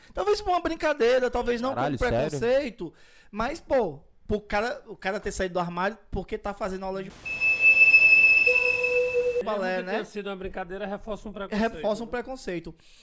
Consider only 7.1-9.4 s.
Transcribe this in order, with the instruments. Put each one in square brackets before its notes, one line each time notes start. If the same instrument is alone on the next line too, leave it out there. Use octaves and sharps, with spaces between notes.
[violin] E7
[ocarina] B4